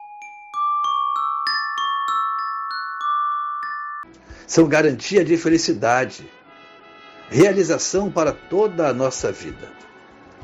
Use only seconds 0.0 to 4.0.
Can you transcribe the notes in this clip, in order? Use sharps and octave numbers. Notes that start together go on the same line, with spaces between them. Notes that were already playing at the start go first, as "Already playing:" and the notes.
Already playing: G#5
D7
D6
C#6
E6
A6
C#6
E6
A6
F#6
D6
D6
A6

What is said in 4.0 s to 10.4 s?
são garantia de felicidade, realização para toda a nossa vida.